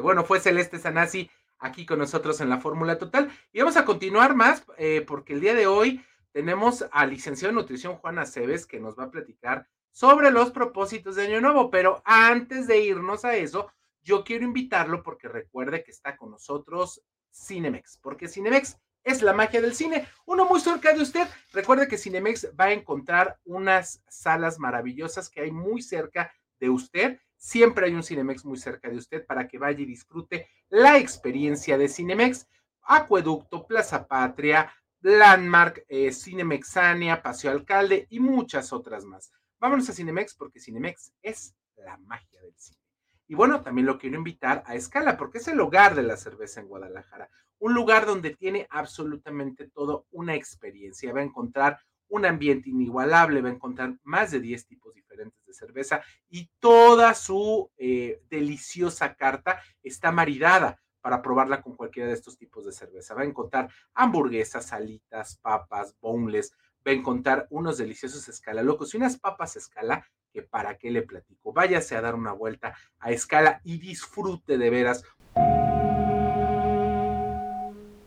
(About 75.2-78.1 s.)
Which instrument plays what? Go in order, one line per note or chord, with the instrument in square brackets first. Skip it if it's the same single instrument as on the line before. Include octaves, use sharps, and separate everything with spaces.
[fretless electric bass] D#1 D2 B2 [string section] G#3 [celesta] F5 [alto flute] F#5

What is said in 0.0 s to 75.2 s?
Bueno, fue Celeste Sanasi aquí con nosotros en la Fórmula Total. Y vamos a continuar más eh, porque el día de hoy tenemos al licenciado en nutrición Juan Aceves que nos va a platicar sobre los propósitos de Año Nuevo. Pero antes de irnos a eso, yo quiero invitarlo porque recuerde que está con nosotros Cinemex, porque Cinemex es la magia del cine. Uno muy cerca de usted. Recuerde que Cinemex va a encontrar unas salas maravillosas que hay muy cerca de usted. Siempre hay un Cinemex muy cerca de usted para que vaya y disfrute la experiencia de Cinemex. Acueducto, Plaza Patria, Landmark, eh, Cinemexania, Paseo Alcalde y muchas otras más. Vámonos a Cinemex porque Cinemex es la magia del cine. Y bueno, también lo quiero invitar a Escala porque es el hogar de la cerveza en Guadalajara. Un lugar donde tiene absolutamente todo una experiencia. Va a encontrar un ambiente inigualable, va a encontrar más de 10 tipos diferentes de cerveza y toda su eh, deliciosa carta está maridada para probarla con cualquiera de estos tipos de cerveza. Va a encontrar hamburguesas, salitas, papas, boneless, va a encontrar unos deliciosos escala locos y unas papas escala que para qué le platico. Váyase a dar una vuelta a escala y disfrute de veras